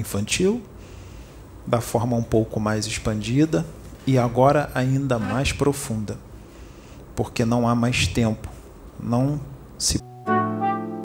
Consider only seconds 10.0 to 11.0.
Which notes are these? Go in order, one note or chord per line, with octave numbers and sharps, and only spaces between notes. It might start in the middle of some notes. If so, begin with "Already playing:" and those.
Already playing: B2
A2 F3 A3 D4 F#4
G4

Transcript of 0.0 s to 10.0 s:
infantil, da forma um pouco mais expandida e agora ainda mais profunda, porque não há mais tempo, não se